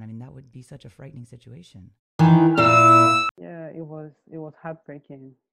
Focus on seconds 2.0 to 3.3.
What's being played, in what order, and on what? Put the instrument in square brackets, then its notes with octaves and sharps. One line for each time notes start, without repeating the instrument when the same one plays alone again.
[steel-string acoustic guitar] D#3 E3 D#4
[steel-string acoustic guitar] A#2 E4 F5 [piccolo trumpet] E6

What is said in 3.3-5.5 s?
Yeah, it was it was heartbreaking,